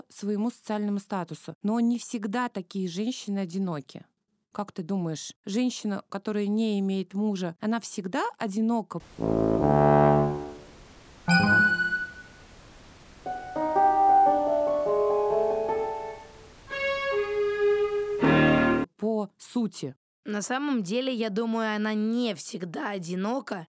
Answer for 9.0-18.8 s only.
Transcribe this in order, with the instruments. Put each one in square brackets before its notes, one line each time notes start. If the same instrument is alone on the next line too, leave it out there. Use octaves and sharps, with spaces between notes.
[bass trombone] A1
D2
[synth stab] F3 G5 D#7 [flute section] F#6
[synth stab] G#2 G#3
F3
[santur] F#5
D#4
G4
F#5
D4
E5
C#6
G#3
G#5
A3
G#5
A4
[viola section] C#5
G#4
[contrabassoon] D#1 [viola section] D#3 G3 F4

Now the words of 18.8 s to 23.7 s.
по сути? На самом деле, я думаю, она не всегда одинока.